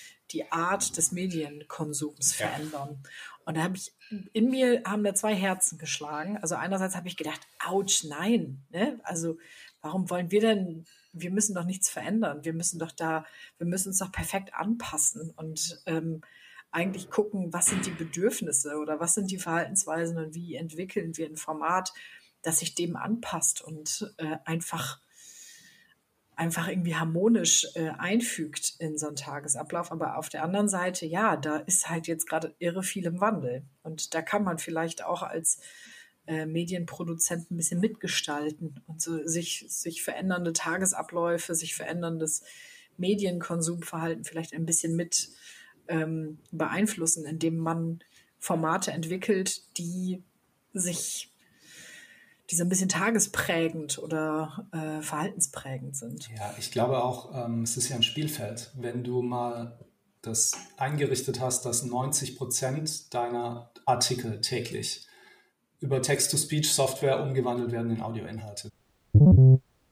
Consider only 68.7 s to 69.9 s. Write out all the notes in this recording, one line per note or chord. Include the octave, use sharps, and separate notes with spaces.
G#2
D3
F#3
F#2
C3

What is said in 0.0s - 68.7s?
die Art des Medienkonsums verändern. Ja. Und da habe ich in mir haben da zwei Herzen geschlagen. Also einerseits habe ich gedacht, ouch, nein, ne? Also warum wollen wir denn? Wir müssen doch nichts verändern. Wir müssen doch da, wir müssen uns doch perfekt anpassen und ähm, eigentlich gucken, was sind die Bedürfnisse oder was sind die Verhaltensweisen und wie entwickeln wir ein Format, das sich dem anpasst und äh, einfach einfach irgendwie harmonisch äh, einfügt in so einen Tagesablauf. Aber auf der anderen Seite, ja, da ist halt jetzt gerade irre viel im Wandel. Und da kann man vielleicht auch als äh, Medienproduzent ein bisschen mitgestalten und so sich, sich verändernde Tagesabläufe, sich veränderndes Medienkonsumverhalten vielleicht ein bisschen mit ähm, beeinflussen, indem man Formate entwickelt, die sich die so ein bisschen tagesprägend oder äh, verhaltensprägend sind. Ja, ich glaube auch, ähm, es ist ja ein Spielfeld. Wenn du mal das eingerichtet hast, dass 90 Prozent deiner Artikel täglich über Text-to-Speech-Software umgewandelt werden in Audioinhalte,